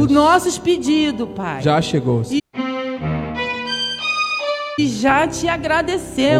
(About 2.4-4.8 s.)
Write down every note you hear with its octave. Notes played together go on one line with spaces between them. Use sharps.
C4
D#2
B4
G6
D#6
D5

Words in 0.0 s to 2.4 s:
Os nossos pedidos, Pai. Já chegou, Senhor.